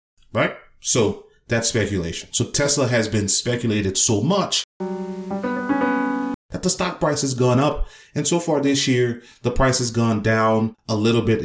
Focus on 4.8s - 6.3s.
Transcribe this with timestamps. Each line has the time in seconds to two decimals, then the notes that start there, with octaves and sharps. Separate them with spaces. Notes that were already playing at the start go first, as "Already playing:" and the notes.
Already playing: F#3 G3
5.30 G3
5.43 B3
5.56 B3
5.69 C#4
5.81 B3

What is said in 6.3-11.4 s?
that the stock price has gone up. And so far this year, the price has gone down a little bit.